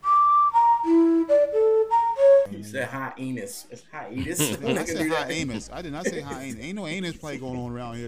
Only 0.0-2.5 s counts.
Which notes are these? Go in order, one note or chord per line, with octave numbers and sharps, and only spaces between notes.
D6
A#5
E4
D5
A4
A#5
C#5